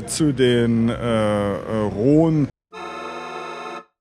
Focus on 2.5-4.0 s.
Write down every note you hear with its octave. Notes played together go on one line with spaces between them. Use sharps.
E2 F#3 F4 A4 D#6 E6